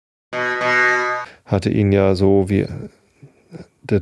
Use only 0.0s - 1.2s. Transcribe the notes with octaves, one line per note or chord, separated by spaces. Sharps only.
B2
B2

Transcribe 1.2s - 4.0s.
hatte ihn ja so wie der